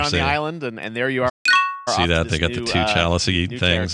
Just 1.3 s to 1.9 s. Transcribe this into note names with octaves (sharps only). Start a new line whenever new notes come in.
C#6 F#6 A#6 D#7 E7